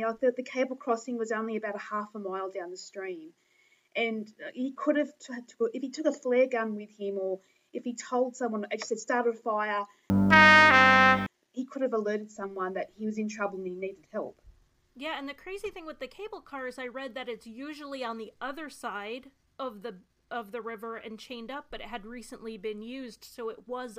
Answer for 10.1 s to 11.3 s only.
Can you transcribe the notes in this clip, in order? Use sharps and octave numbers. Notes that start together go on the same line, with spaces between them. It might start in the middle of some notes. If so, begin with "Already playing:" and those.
Already playing: G1 G2
D#4
C4